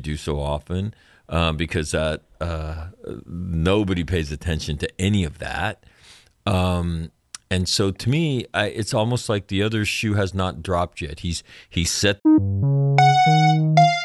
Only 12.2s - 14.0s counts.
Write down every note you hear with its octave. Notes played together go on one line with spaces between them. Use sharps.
D#4
G2
C#3
F#5
D#3
F5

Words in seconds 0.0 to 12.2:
do so often, uh, because that uh, nobody pays attention to any of that. Um, and so, to me, I, it's almost like the other shoe has not dropped yet. He's he's set